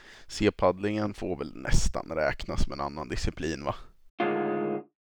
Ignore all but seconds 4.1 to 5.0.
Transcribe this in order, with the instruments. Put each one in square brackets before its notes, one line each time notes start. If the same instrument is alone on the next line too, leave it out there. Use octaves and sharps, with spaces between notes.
[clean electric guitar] A2 D3 D#3 G#3 F4